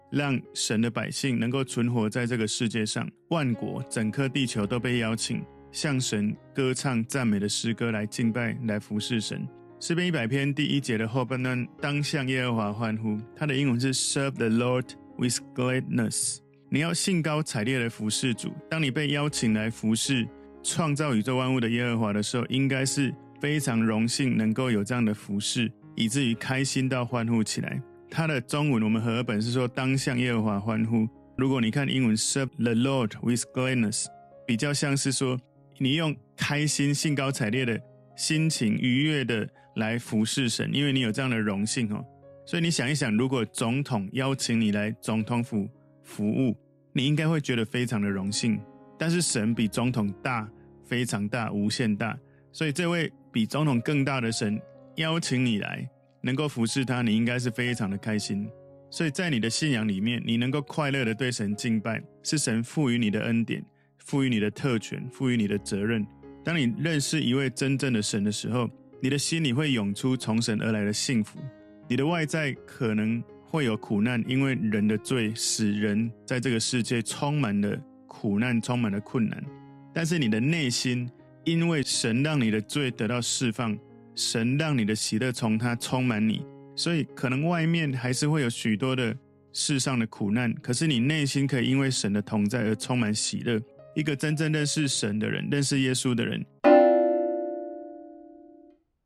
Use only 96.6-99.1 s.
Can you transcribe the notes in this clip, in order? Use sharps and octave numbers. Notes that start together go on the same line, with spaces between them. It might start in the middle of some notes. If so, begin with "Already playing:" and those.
C4 D4 E4 F4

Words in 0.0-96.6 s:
让神的百姓能够存活在这个世界上，万国、整颗地球都被邀请。向神歌唱赞美的诗歌来敬拜，来服侍神。诗篇一百篇第一节的后半段，当向耶和华欢呼。它的英文是 Serve the Lord with gladness。你要兴高采烈的服侍主。当你被邀请来服侍创造宇宙万物的耶和华的时候，应该是非常荣幸能够有这样的服侍，以至于开心到欢呼起来。它的中文我们和本是说当向耶和华欢呼。如果你看英文 Serve the Lord with gladness，比较像是说。你用开心、兴高采烈的心情、愉悦的来服侍神，因为你有这样的荣幸哦。所以你想一想，如果总统邀请你来总统府服务，你应该会觉得非常的荣幸。但是神比总统大，非常大，无限大。所以这位比总统更大的神邀请你来，能够服侍他，你应该是非常的开心。所以在你的信仰里面，你能够快乐的对神敬拜，是神赋予你的恩典。赋予你的特权，赋予你的责任。当你认识一位真正的神的时候，你的心里会涌出从神而来的幸福。你的外在可能会有苦难，因为人的罪使人在这个世界充满了苦难，充满了困难。但是你的内心，因为神让你的罪得到释放，神让你的喜乐从他充满你，所以可能外面还是会有许多的世上的苦难，可是你内心可以因为神的同在而充满喜乐。一个真正认识神的人，认识耶稣的人，